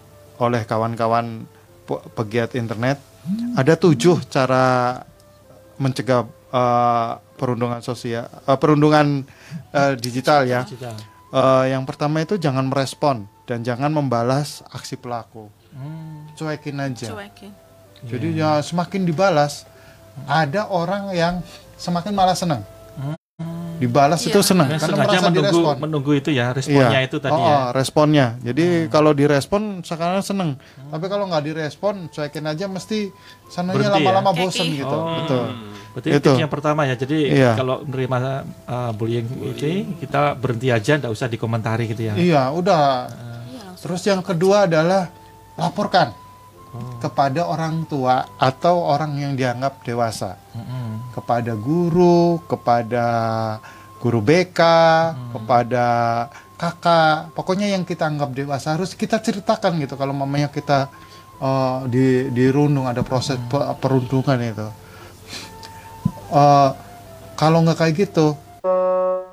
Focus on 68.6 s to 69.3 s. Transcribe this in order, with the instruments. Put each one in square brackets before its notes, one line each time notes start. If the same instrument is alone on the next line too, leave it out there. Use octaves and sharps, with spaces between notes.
[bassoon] F#3